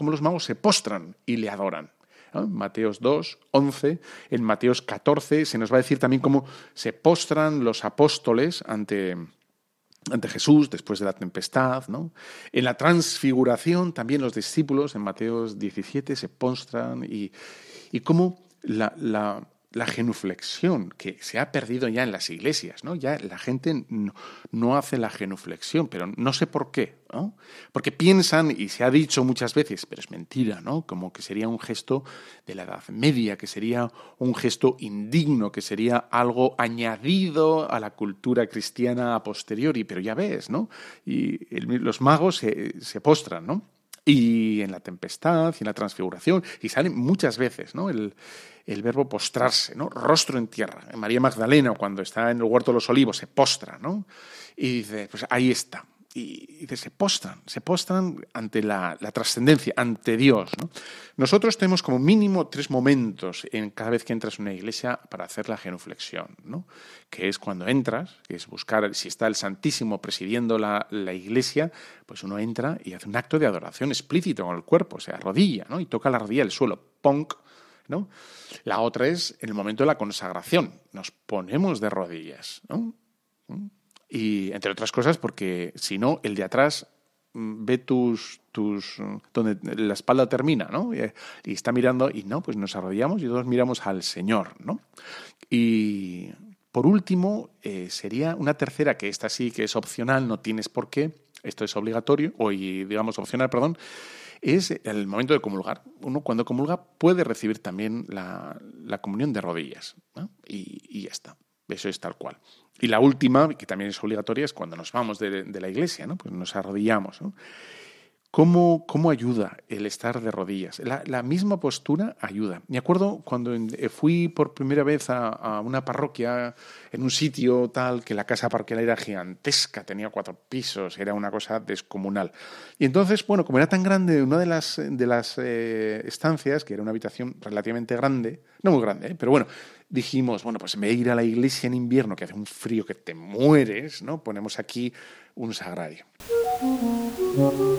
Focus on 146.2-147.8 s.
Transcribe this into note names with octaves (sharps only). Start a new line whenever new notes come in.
A#4
F#5
C4
A#3
F#4
C#3
G4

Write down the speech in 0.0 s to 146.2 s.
Como los magos se postran y le adoran. En Mateos 2, 11, en Mateos 14 se nos va a decir también cómo se postran los apóstoles ante, ante Jesús después de la tempestad. ¿no? En la transfiguración también los discípulos en Mateos 17 se postran y, y cómo la, la, la genuflexión que se ha perdido ya en las iglesias, ¿no? Ya la gente no, hace la genuflexión, pero no sé por qué, ¿no? Porque piensan, y se ha dicho muchas veces, pero es mentira, ¿no? Como que sería un gesto de la Edad Media, que sería un gesto indigno, que sería algo añadido a la cultura cristiana a posteriori, pero ya ves, ¿no? Y los magos se, postran, ¿no? Y en la tempestad y en la transfiguración, y salen muchas veces, ¿no? El verbo postrarse, ¿no? Rostro en tierra. María Magdalena, cuando está en el huerto de los olivos, se postra, ¿no? Y dice, pues ahí está. Y dice, se postran, se postran ante la, trascendencia, ante Dios. ¿no? Nosotros tenemos como mínimo tres momentos en cada vez que entras en una iglesia para hacer la genuflexión, ¿no? que es cuando entras, que es buscar si está el Santísimo presidiendo la, la, iglesia, pues uno entra y hace un acto de adoración explícito con el cuerpo, o sea, arrodilla, ¿no? y toca la rodilla el suelo, ponk, ¿no? La otra es en el momento de la consagración. Nos ponemos de rodillas. ¿no? Y entre otras cosas porque si no, el de atrás mm, ve tus, tus donde la espalda termina, ¿no? Y, está mirando y no, pues nos arrodillamos y todos miramos al Señor, ¿no? Y por último, eh, sería una tercera, que esta sí que es opcional, no tienes por qué, esto es obligatorio, o digamos opcional, perdón, es el momento de comulgar. Uno cuando comulga puede recibir también la, comunión de rodillas y, ya está. Eso es tal cual. Y la última, que también es obligatoria, es cuando nos vamos de, la iglesia, ¿no? pues nos arrodillamos. ¿Cómo, ¿Cómo, ayuda el estar de rodillas? La, misma postura ayuda. Me acuerdo cuando eh, fui por primera vez a, una parroquia en un sitio tal que la casa parroquial era gigantesca, tenía cuatro pisos, era una cosa descomunal. Y entonces, bueno, como era tan grande, una de las, de las eh, estancias, que era una habitación relativamente grande, no muy grande, ¿eh? pero bueno, dijimos, bueno, pues en vez de ir a la iglesia en invierno, que hace un frío que te mueres, ¿no? Ponemos aquí un sagrario.